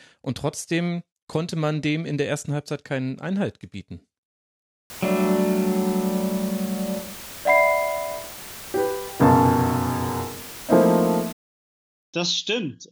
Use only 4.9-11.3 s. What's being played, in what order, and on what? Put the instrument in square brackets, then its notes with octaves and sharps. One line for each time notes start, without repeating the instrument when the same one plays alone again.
[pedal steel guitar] F#3 G3 A3 D4
[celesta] D5 E5 F#5 B5 C7
[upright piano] G4 B4
F1 C#2 F#2 B2 F5 A5
F3 A3 A#3 C4 D#4 E4